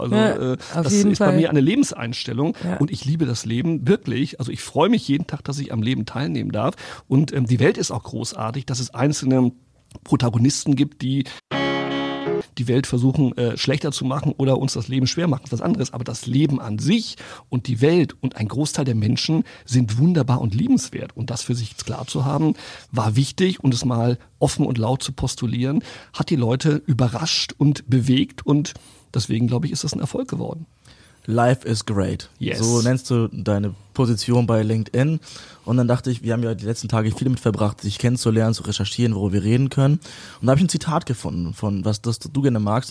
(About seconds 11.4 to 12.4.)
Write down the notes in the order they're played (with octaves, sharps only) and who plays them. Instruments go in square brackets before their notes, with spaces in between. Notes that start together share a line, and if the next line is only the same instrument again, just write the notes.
[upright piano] C#2 C#3 F3 G#3 [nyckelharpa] C#4
[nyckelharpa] C#4
[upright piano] C#3 F3 G#3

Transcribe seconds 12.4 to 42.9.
die Welt versuchen äh, schlechter zu machen oder uns das Leben schwer machen, was anderes. Aber das Leben an sich und die Welt und ein Großteil der Menschen sind wunderbar und liebenswert. Und das für sich klar zu haben, war wichtig und es mal offen und laut zu postulieren, hat die Leute überrascht und bewegt und deswegen glaube ich, ist das ein Erfolg geworden. Life is great. Yes. So nennst du deine Position bei LinkedIn. Und dann dachte ich, wir haben ja die letzten Tage viel damit verbracht, sich kennenzulernen, zu recherchieren, worüber wir reden können. Und da habe ich ein Zitat gefunden von was das du gerne magst.